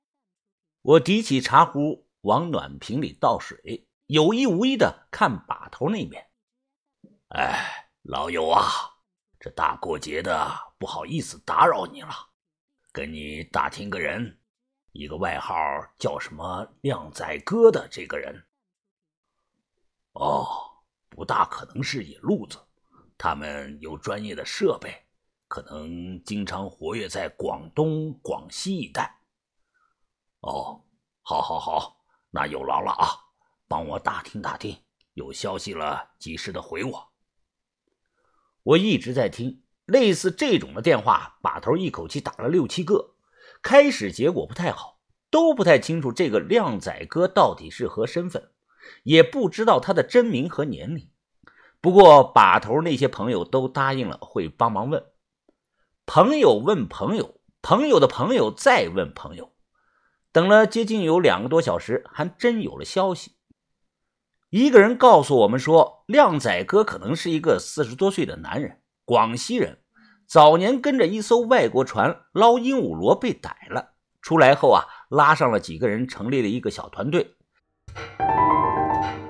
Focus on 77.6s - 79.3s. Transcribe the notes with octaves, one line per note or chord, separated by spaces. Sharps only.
G5
A5
B5
C6
A5
G5
A5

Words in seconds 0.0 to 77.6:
我提起茶壶往暖瓶里倒水，有意无意的看把头那边。哎，老友啊，这大过节的，不好意思打扰你了，跟你打听个人。一个外号叫什么“靓仔哥”的这个人，哦，不大可能是野路子。他们有专业的设备，可能经常活跃在广东、广西一带。哦，好，好，好，那有劳了啊！帮我打听打听，有消息了及时的回我。我一直在听类似这种的电话，把头一口气打了六七个。开始结果不太好，都不太清楚这个靓仔哥到底是何身份，也不知道他的真名和年龄。不过把头那些朋友都答应了会帮忙问，朋友问朋友，朋友的朋友再问朋友，等了接近有两个多小时，还真有了消息。一个人告诉我们说，靓仔哥可能是一个四十多岁的男人，广西人。早年跟着一艘外国船捞鹦鹉螺被逮了，出来后啊，拉上了几个人，成立了一个小团队，